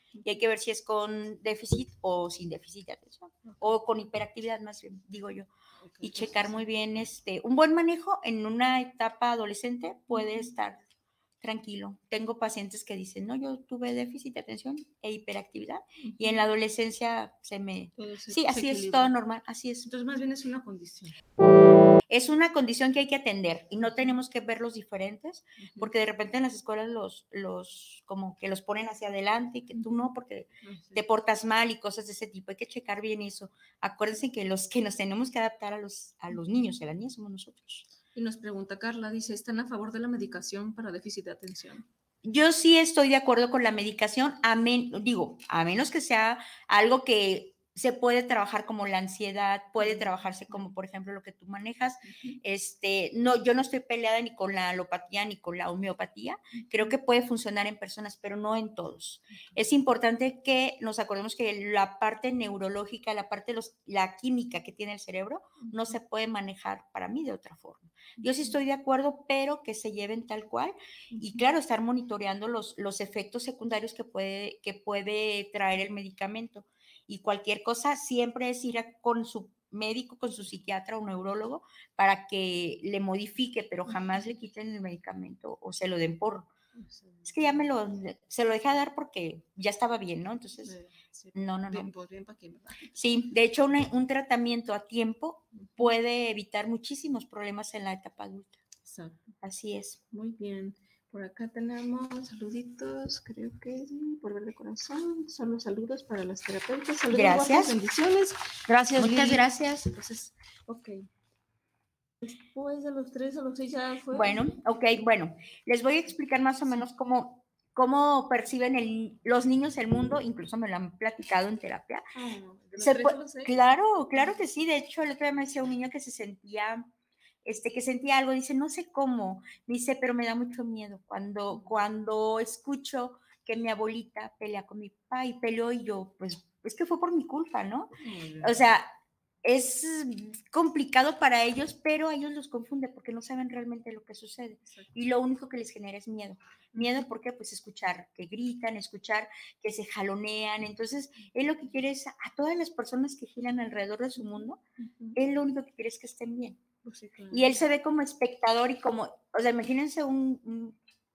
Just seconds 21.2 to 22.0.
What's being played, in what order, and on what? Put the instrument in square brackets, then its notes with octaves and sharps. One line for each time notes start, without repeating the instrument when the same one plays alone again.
[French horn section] A2 E3 G3 G4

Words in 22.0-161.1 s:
Es una condición que hay que atender y no tenemos que verlos diferentes porque de repente en las escuelas los, los, como que los ponen hacia adelante y que tú no porque te portas mal y cosas de ese tipo. Hay que checar bien eso. Acuérdense que los que nos tenemos que adaptar a los, a los niños a las niñas somos nosotros. Y nos pregunta Carla, dice, ¿están a favor de la medicación para déficit de atención? Yo sí estoy de acuerdo con la medicación, a digo, a menos que sea algo que se puede trabajar como la ansiedad, puede trabajarse como, por ejemplo, lo que tú manejas. Este, no, yo no estoy peleada ni con la alopatía ni con la homeopatía. Creo que puede funcionar en personas, pero no en todos. Es importante que nos acordemos que la parte neurológica, la parte de los, la química que tiene el cerebro, no se puede manejar para mí de otra forma. Yo sí estoy de acuerdo, pero que se lleven tal cual. Y claro, estar monitoreando los, los efectos secundarios que puede, que puede traer el medicamento y cualquier cosa siempre es ir con su médico, con su psiquiatra o neurólogo para que le modifique, pero jamás le quiten el medicamento o se lo den por, Es que ya me lo, se lo dejé dar porque ya estaba bien, ¿no? Entonces, sí, no, no, no. Bien, pues bien para aquí, ¿verdad? Sí, de hecho, una- un tratamiento a tiempo puede evitar muchísimos problemas en la etapa adulta. Exacto. Así es. Muy bien. Por acá tenemos saluditos, creo que sí, por ver de corazón. Son los saludos para las terapeutas. Saludos, Gracias. guapos, bendiciones. Gracias, Muchas Lili. gracias. Entonces, ok. Después de los tres a los seis ya fue. Bueno, ok, bueno, les voy a explicar más o menos cómo, cómo perciben el- los niños el mundo, incluso me lo han platicado en terapia. Ah, de los tres pue- a los seis. claro, claro que sí. De hecho, el otro día me decía un niño que se sentía, este, que sentía algo. Dice, no sé cómo. Dice, pero me da mucho miedo cuando, cuando escucho que mi abuelita pelea con mi papá y peleó y yo, pues, es que fue por mi culpa, ¿no? Bien. O sea, es complicado para ellos, pero a ellos los confunde porque no saben realmente lo que sucede. Y lo único que les genera es miedo. Miedo porque pues escuchar que gritan, escuchar que se jalonean. Entonces, él lo que quiere es a todas las personas que giran alrededor de su mundo, él lo único que quiere es que estén bien. Sí, claro. Y él se ve como espectador y como, o sea, imagínense un, un,